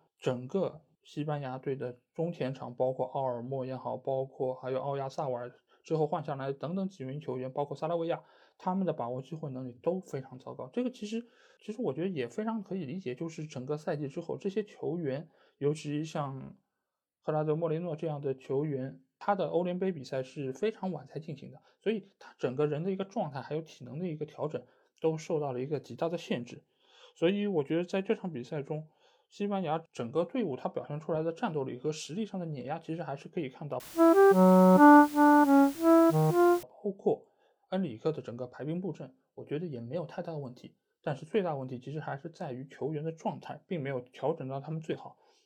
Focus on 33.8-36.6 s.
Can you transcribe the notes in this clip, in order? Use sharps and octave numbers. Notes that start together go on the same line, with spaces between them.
E4
G4
F#3
D4
D4
C#4
E4
D#3
F4